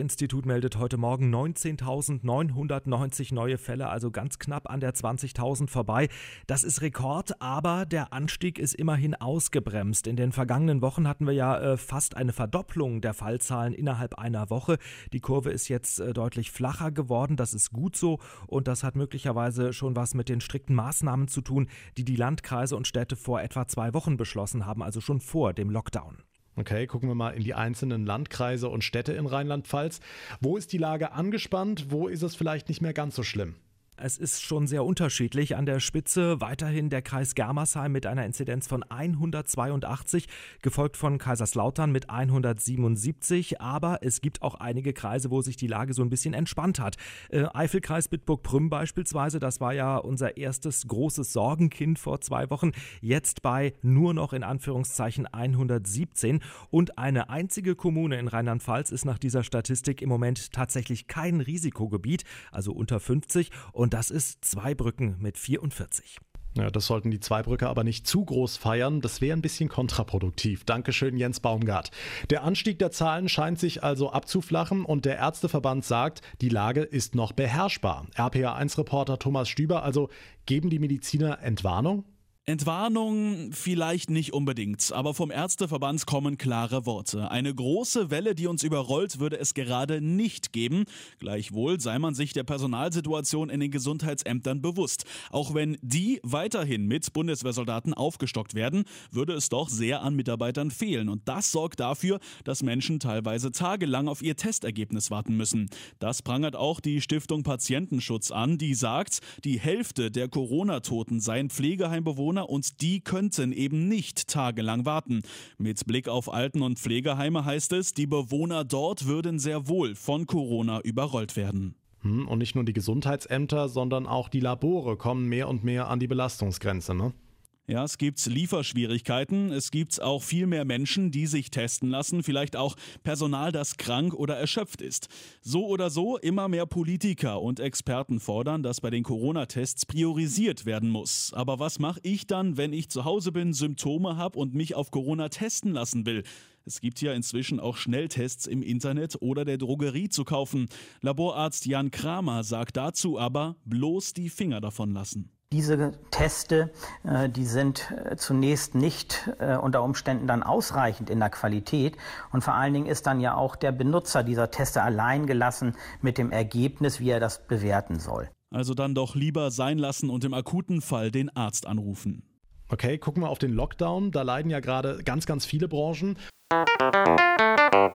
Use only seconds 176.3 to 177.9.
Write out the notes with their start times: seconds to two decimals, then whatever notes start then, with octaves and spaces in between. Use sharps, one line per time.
176.51 E3
176.67 A#4
176.80 C3
176.93 G3
177.06 E2
177.18 F4
177.39 A3
177.58 D4
177.73 G2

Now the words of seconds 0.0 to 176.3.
Institut meldet heute Morgen 19.990 neue Fälle, also ganz knapp an der 20.000 vorbei. Das ist Rekord, aber der Anstieg ist immerhin ausgebremst. In den vergangenen Wochen hatten wir ja äh, fast eine Verdopplung der Fallzahlen innerhalb einer Woche. Die Kurve ist jetzt äh, deutlich flacher geworden. Das ist gut so und das hat möglicherweise schon was mit den strikten Maßnahmen zu tun, die die Landkreise und Städte vor etwa zwei Wochen beschlossen haben, also schon vor dem Lockdown. Okay, gucken wir mal in die einzelnen Landkreise und Städte in Rheinland-Pfalz. Wo ist die Lage angespannt? Wo ist es vielleicht nicht mehr ganz so schlimm? Es ist schon sehr unterschiedlich. An der Spitze weiterhin der Kreis Germersheim mit einer Inzidenz von 182, gefolgt von Kaiserslautern mit 177. Aber es gibt auch einige Kreise, wo sich die Lage so ein bisschen entspannt hat. Äh, Eifelkreis Bitburg-Prüm beispielsweise, das war ja unser erstes großes Sorgenkind vor zwei Wochen. Jetzt bei nur noch in Anführungszeichen 117. Und eine einzige Kommune in Rheinland-Pfalz ist nach dieser Statistik im Moment tatsächlich kein Risikogebiet, also unter 50. Und und das ist Zweibrücken mit 44. Ja, das sollten die Zweibrücke aber nicht zu groß feiern. Das wäre ein bisschen kontraproduktiv. Dankeschön, Jens Baumgart. Der Anstieg der Zahlen scheint sich also abzuflachen und der Ärzteverband sagt, die Lage ist noch beherrschbar. RPA1-Reporter Thomas Stüber, also geben die Mediziner Entwarnung? Entwarnung vielleicht nicht unbedingt, aber vom Ärzteverband kommen klare Worte. Eine große Welle, die uns überrollt, würde es gerade nicht geben. Gleichwohl sei man sich der Personalsituation in den Gesundheitsämtern bewusst. Auch wenn die weiterhin mit Bundeswehrsoldaten aufgestockt werden, würde es doch sehr an Mitarbeitern fehlen. Und das sorgt dafür, dass Menschen teilweise tagelang auf ihr Testergebnis warten müssen. Das prangert auch die Stiftung Patientenschutz an, die sagt, die Hälfte der Corona-Toten seien Pflegeheimbewohner Bewohner und die könnten eben nicht tagelang warten. Mit Blick auf Alten- und Pflegeheime heißt es, die Bewohner dort würden sehr wohl von Corona überrollt werden. Hm, und nicht nur die Gesundheitsämter, sondern auch die Labore kommen mehr und mehr an die Belastungsgrenze, ne? Ja, es gibt Lieferschwierigkeiten, es gibt auch viel mehr Menschen, die sich testen lassen, vielleicht auch Personal, das krank oder erschöpft ist. So oder so, immer mehr Politiker und Experten fordern, dass bei den Corona-Tests priorisiert werden muss. Aber was mache ich dann, wenn ich zu Hause bin, Symptome habe und mich auf Corona testen lassen will? Es gibt ja inzwischen auch Schnelltests im Internet oder der Drogerie zu kaufen. Laborarzt Jan Kramer sagt dazu aber, bloß die Finger davon lassen. Diese Teste, äh, die sind äh, zunächst nicht äh, unter Umständen dann ausreichend in der Qualität und vor allen Dingen ist dann ja auch der Benutzer dieser Teste allein gelassen mit dem Ergebnis, wie er das bewerten soll. Also dann doch lieber sein lassen und im akuten Fall den Arzt anrufen. Okay, gucken wir auf den Lockdown. Da leiden ja gerade ganz, ganz viele Branchen